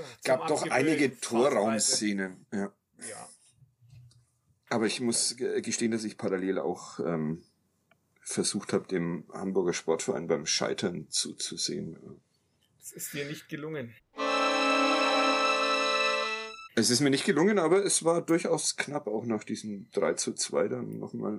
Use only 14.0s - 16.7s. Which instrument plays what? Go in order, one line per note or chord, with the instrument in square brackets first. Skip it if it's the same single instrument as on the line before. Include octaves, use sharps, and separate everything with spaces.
[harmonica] A3 [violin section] C#4 D#4 G5 [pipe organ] C5 D5 [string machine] E6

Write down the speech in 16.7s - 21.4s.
Es ist mir nicht gelungen, aber es war durchaus knapp, auch nach diesem 3 zu 2 dann nochmal.